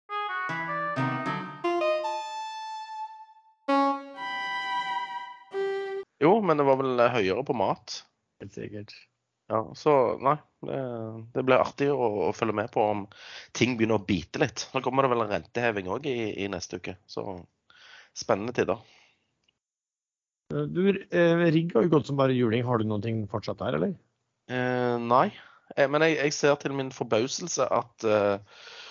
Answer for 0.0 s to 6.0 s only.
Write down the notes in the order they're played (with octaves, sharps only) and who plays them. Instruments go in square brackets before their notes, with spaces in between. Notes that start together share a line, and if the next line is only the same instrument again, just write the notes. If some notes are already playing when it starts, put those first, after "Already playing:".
[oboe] G#4
F#4
[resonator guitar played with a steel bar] E3 [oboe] B5
[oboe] D5
[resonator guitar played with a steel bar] C3 D#3 B3 [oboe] D#4
[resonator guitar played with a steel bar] D3 F#3
[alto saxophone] F4
D#5
A5
C#4
[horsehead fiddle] G5 B5
G4